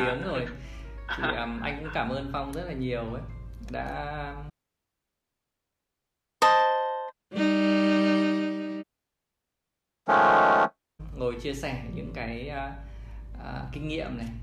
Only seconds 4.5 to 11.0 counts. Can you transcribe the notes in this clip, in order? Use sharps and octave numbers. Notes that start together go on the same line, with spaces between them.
C5 D#5 A5
G3 D#4
D#3 F3 G#3 A3 C#4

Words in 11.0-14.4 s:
ngồi chia sẻ những cái uh, uh, kinh nghiệm này